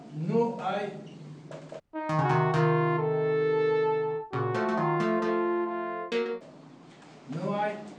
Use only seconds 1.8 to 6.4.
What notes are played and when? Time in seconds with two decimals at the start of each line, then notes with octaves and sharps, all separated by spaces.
1.94 D#4
2.09 D#3
2.19 C#3
2.24 F#4
2.29 C3 D#3
2.53 C3 D#3 F4
2.98 A4
4.33 A#2 C#3 F#4
4.54 F3 A3
4.69 A3
4.77 D#3 F#3 F4
5.00 F3 A3
5.22 F3 A3 F4
5.66 F4
6.12 F#3 A#3
6.26 A#3